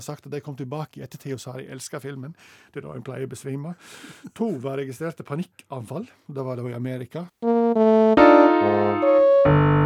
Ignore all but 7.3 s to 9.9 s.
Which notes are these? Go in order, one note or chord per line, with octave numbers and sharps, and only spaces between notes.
A#3
A3
D4 D#4 F4 A4
G#2
C#5
G1